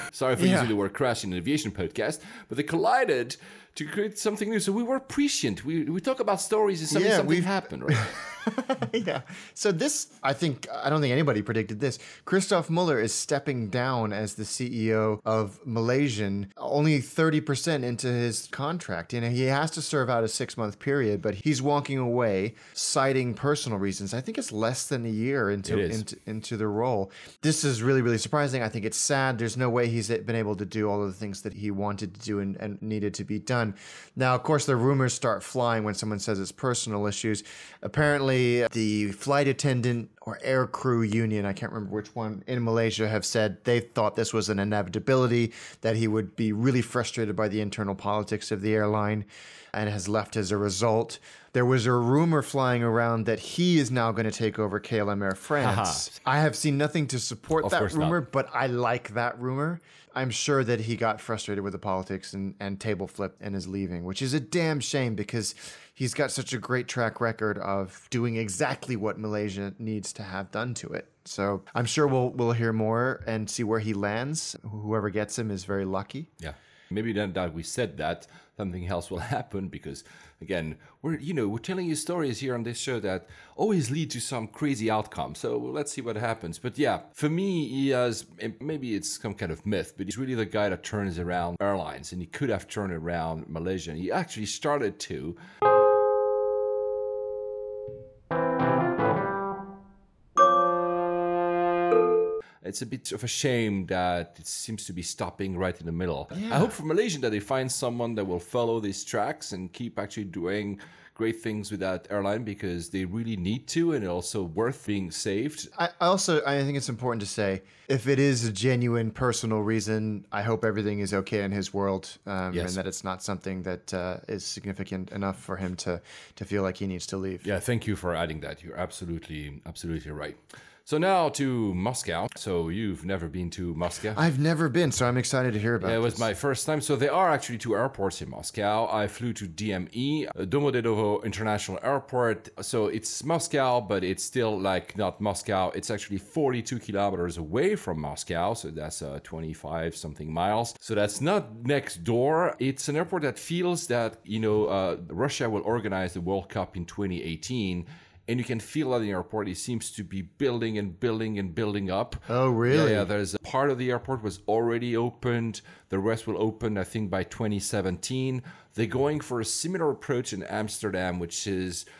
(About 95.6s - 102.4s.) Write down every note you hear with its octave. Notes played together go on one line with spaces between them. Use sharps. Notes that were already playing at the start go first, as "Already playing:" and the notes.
G#4 C5
E3 C4
C3 E3 C4
F4
A2 C#3 E3 B4
G3
F3 C#5 D6
A4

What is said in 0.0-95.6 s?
Sorry for Yeah. using the word crash in an aviation podcast, but they collided to create something new. So we were prescient. We, we talk about stories and suddenly Yeah, something happened, right? yeah. So this, I think, I don't think anybody predicted this. Christoph Muller is stepping down as the CEO of Malaysian, only 30% into his contract. You know, he has to serve out a six month period, but he's walking away, citing personal reasons. I think it's less than a year into, into, into the role. This is really, really surprising. I think it's sad. There's no way he's been able to do all of the things that he wanted to do and, and needed to be done. Now, of course, the rumors start flying when someone says it's personal issues. Apparently, the flight attendant or air crew union, I can't remember which one, in Malaysia have said they thought this was an inevitability, that he would be really frustrated by the internal politics of the airline and has left as a result. There was a rumor flying around that he is now going to take over KLM Air France. I have seen nothing to support that course not. rumor, but I like that rumor. I'm sure that he got frustrated with the politics and, and table flipped and is leaving, which is a damn shame because he's got such a great track record of doing exactly what Malaysia needs to have done to it. So I'm sure we'll we'll hear more and see where he lands. Whoever gets him is very lucky. Yeah. Maybe then that we said that something else will happen because again we're you know we're telling you stories here on this show that always lead to some crazy outcome. So let's see what happens. But yeah, for me he has maybe it's some kind of myth, but he's really the guy that turns around airlines and he could have turned around Malaysia. He actually started to.